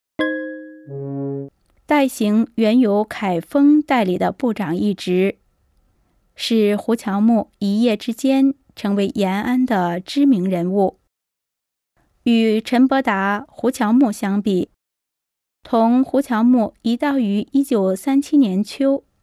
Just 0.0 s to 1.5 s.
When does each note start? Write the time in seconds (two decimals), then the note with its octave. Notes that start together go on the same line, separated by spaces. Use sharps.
0.19 D#4 C5 G#6
0.87 C#3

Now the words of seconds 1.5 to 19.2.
代行原由凯丰代理的部长一职，使胡乔木一夜之间成为延安的知名人物。与陈伯达、胡乔木相比，同胡乔木一道于一九三七年秋